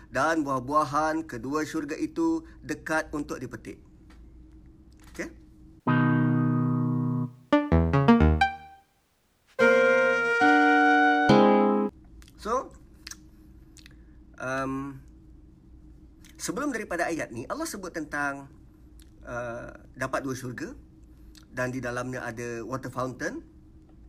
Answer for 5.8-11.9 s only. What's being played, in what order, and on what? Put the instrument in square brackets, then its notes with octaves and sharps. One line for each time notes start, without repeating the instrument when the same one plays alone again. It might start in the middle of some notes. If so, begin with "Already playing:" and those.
[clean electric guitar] B2 D#3 D#4
[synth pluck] D4
E2
C#3
A#3
D#2
G5
[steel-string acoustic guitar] E2 A#3 [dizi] A#4 [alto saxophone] C5
[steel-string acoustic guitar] D4 [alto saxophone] F#5
[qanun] G#3 C4 E4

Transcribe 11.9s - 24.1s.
So, um, sebelum daripada ayat ni, Allah sebut tentang uh, dapat dua syurga dan di dalamnya ada water fountain.